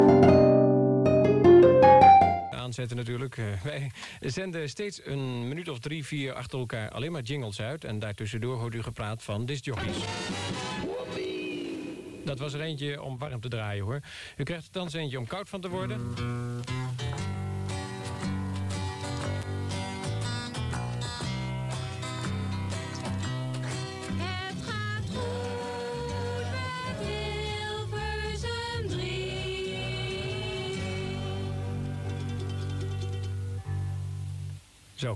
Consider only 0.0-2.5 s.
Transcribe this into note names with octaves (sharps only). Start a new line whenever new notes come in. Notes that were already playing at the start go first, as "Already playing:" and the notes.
Already playing: C3 G3 B3 D4
F5
F5
D#5
D#5
G#4
F4
C5
G#5
G5
F5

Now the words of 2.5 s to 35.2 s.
aanzetten natuurlijk. Eh, wij zenden steeds een minuut of drie, vier achter elkaar alleen maar jingles uit. En daartussendoor hoort u gepraat van discjockeys. Dat was er eentje om warm te draaien, hoor. U krijgt er thans eentje om koud van te worden. Zo,